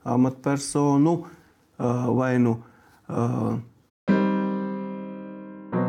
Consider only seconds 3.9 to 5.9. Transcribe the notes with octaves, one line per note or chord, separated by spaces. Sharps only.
D#3 G3 C4
B2 F#3 C4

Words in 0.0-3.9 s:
amatpersonu vai nu